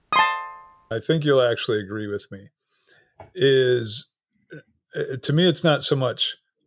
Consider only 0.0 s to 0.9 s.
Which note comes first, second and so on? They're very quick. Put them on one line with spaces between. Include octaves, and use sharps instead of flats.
D#6 C6 A5